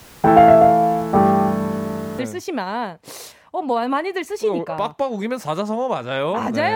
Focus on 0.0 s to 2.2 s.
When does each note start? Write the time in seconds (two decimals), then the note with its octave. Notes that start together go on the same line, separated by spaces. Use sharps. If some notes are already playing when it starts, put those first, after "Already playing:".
0.24 E3 A3 E4 A4 G5
0.36 F5
0.48 E5
0.61 F5
1.13 G2 E3 A3 G4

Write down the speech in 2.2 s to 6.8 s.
네. 쓰시만. 어, 뭐, 많이들 쓰시니까. 어, 빡빡 우기면 사자성어 맞아요. 맞아요.